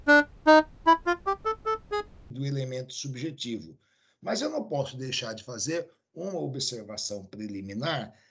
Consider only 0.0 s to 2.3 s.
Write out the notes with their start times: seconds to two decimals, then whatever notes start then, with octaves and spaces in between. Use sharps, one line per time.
0.08 D4
0.47 D#4
0.87 E4
1.06 F4
1.27 G4
1.45 A4
1.66 A4
1.92 G#4